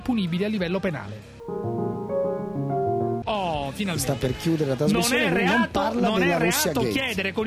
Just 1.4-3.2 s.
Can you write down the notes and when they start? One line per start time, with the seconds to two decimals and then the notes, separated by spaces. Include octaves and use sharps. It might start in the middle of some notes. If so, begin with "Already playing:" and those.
Already playing: A#4
1.48 G#3
1.64 A#2
1.78 G#3
1.93 G#3
2.09 G#3 C#5
2.24 G#3
2.39 G#3
2.55 C#3
2.70 G3 F5
2.86 A#2
3.00 A#2